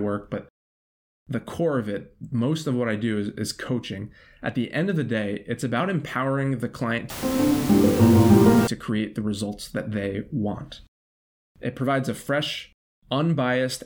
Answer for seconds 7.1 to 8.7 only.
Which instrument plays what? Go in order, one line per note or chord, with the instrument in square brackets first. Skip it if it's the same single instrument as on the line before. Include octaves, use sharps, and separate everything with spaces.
[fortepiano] C4
D3
D3
G3
B3
A#2
A#2
G3
A#3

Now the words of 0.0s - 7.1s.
work, but the core of it, most of what I do is, is coaching. At the end of the day, it's about empowering the client